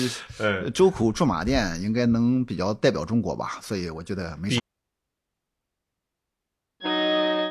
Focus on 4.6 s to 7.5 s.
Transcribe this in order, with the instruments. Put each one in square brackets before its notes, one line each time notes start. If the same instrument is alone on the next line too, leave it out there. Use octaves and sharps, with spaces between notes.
[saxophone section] F#3 D#4 [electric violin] D#5 G#6